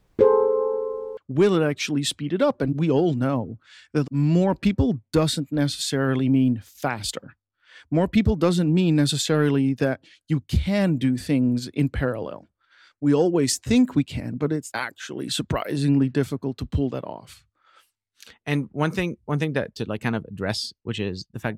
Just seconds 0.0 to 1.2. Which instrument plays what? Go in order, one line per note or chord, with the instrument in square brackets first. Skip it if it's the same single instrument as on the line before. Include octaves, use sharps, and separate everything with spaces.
[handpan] G#4 A4 C5